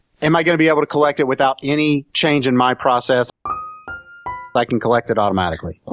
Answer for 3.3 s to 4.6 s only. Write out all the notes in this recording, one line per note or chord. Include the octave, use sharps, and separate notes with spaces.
D6
D#6
F6
B5